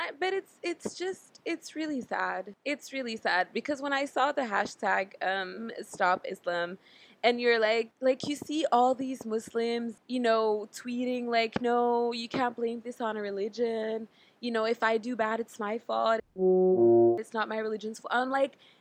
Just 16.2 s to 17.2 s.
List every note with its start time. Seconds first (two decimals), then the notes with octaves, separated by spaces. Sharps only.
16.37 F#3
16.74 A#2